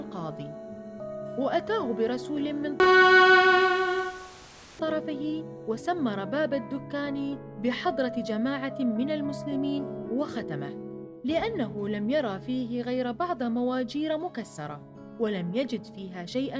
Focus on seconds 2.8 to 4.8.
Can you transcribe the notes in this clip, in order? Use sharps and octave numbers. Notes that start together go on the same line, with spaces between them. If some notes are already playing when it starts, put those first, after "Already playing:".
Already playing: F#4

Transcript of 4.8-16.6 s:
طرفه وسمر باب الدكان بحضرة جماعة من المسلمين وختمه لأنه لم يرى فيه غير بعض مواجير مكسرة ولم يجد فيها شيئا